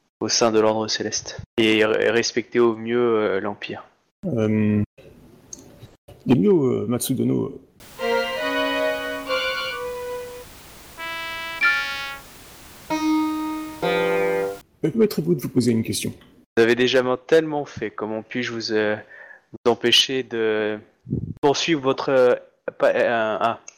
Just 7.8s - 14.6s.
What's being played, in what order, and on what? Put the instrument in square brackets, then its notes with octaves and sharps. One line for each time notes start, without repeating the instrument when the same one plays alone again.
[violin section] A#3 A#4 C5 C6 F6 B6
C#4 B4 D#5 C#6 F#6
C5 C#6 D6 F6 F#6
B4
[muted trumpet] E4
[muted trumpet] C#4 [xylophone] F6 A6 D7
[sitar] D#4
[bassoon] G2 [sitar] F3